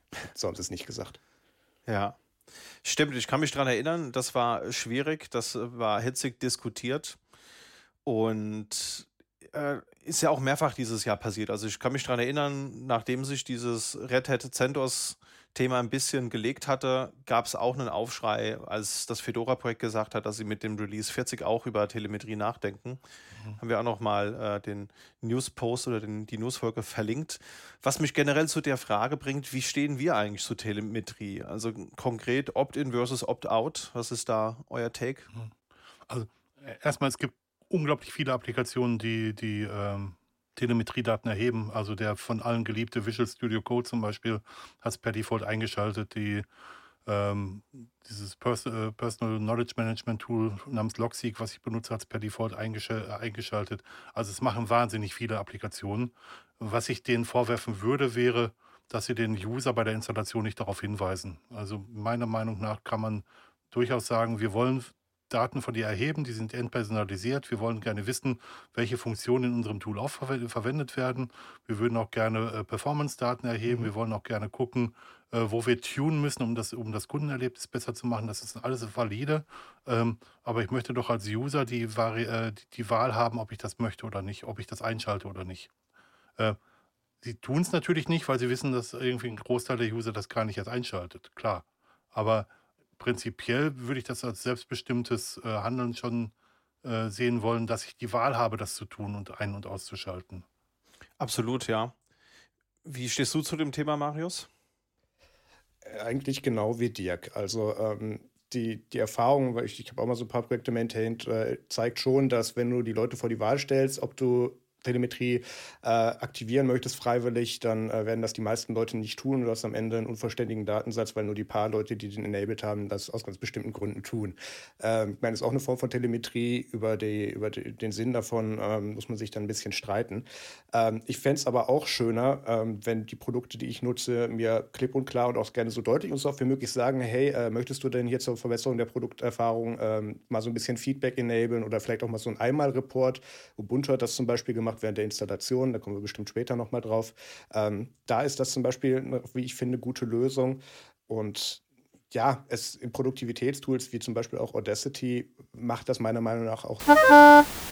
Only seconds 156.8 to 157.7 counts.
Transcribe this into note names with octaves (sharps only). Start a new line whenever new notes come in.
D4
D#5
C5
D4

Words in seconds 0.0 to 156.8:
so haben sie es nicht gesagt. Ja. Stimmt, ich kann mich daran erinnern, das war schwierig, das war hitzig diskutiert. Und äh, ist ja auch mehrfach dieses Jahr passiert. Also ich kann mich daran erinnern, nachdem sich dieses Red Hat CentOS Thema ein bisschen gelegt hatte, gab es auch einen Aufschrei, als das Fedora-Projekt gesagt hat, dass sie mit dem Release 40 auch über Telemetrie nachdenken. Mhm. Haben wir auch noch mal äh, den News-Post oder den, die Newsfolge verlinkt. Was mich generell zu der Frage bringt, wie stehen wir eigentlich zu Telemetrie? Also konkret Opt-in versus Opt-out. Was ist da euer Take? Mhm. Also erstmal, es gibt unglaublich viele Applikationen, die, die ähm, Telemetriedaten erheben. Also der von allen geliebte Visual Studio Code zum Beispiel hat es per Default eingeschaltet. Die, ähm, dieses Pers äh, Personal Knowledge Management Tool namens Logseek, was ich benutze, hat es per Default eingeschal äh, eingeschaltet. Also es machen wahnsinnig viele Applikationen. Was ich denen vorwerfen würde, wäre, dass sie den User bei der Installation nicht darauf hinweisen. Also meiner Meinung nach kann man durchaus sagen, wir wollen Daten von dir erheben, die sind entpersonalisiert. Wir wollen gerne wissen, welche Funktionen in unserem Tool auch verwendet werden. Wir würden auch gerne äh, Performance-Daten erheben. Mhm. Wir wollen auch gerne gucken, äh, wo wir tunen müssen, um das, um das Kundenerlebnis besser zu machen. Das ist alles valide. Ähm, aber ich möchte doch als User die, äh, die Wahl haben, ob ich das möchte oder nicht, ob ich das einschalte oder nicht. Äh, sie tun es natürlich nicht, weil sie wissen, dass irgendwie ein Großteil der User das gar nicht erst einschaltet. Klar. Aber prinzipiell würde ich das als selbstbestimmtes äh, Handeln schon äh, sehen wollen, dass ich die Wahl habe, das zu tun und ein- und auszuschalten. Absolut, ja. Wie stehst du zu dem Thema, Marius? Äh, eigentlich genau wie Dirk. Also ähm, die, die Erfahrung, weil ich, ich habe auch mal so ein paar Projekte maintained, äh, zeigt schon, dass wenn du die Leute vor die Wahl stellst, ob du Telemetrie äh, aktivieren möchtest freiwillig, dann äh, werden das die meisten Leute nicht tun. Du hast am Ende einen unvollständigen Datensatz, weil nur die paar Leute, die den enabled haben, das aus ganz bestimmten Gründen tun. Ähm, ich meine, das ist auch eine Form von Telemetrie. Über, die, über die, den Sinn davon ähm, muss man sich dann ein bisschen streiten. Ähm, ich fände es aber auch schöner, ähm, wenn die Produkte, die ich nutze, mir klipp und klar und auch gerne so deutlich und so oft wie möglich sagen, hey, äh, möchtest du denn hier zur Verbesserung der Produkterfahrung ähm, mal so ein bisschen Feedback enablen oder vielleicht auch mal so ein Einmalreport. Ubuntu hat das zum Beispiel gemacht gemacht während der Installation. Da kommen wir bestimmt später nochmal drauf. Ähm, da ist das zum Beispiel, eine, wie ich finde, gute Lösung. Und ja, es in Produktivitätstools wie zum Beispiel auch Audacity macht das meiner Meinung nach auch